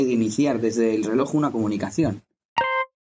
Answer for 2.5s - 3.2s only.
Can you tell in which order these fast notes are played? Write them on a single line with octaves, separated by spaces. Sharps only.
A#5 C5 C6